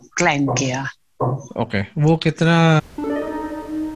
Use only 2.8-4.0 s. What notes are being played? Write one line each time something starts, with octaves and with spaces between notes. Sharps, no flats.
D4
A4
D5
D#5
D#4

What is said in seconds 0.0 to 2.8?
क्लाइम किया ओके okay. वो कितना